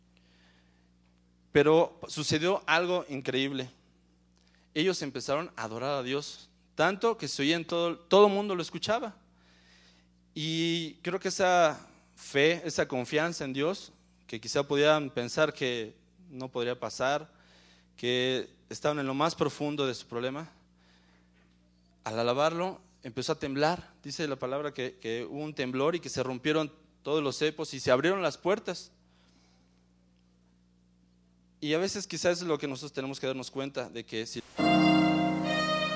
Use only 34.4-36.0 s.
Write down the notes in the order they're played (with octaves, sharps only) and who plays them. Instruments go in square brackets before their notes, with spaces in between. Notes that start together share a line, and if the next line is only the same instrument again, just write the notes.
[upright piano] F#2 D#3 A3 C4 D#4 [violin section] F5
[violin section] D#5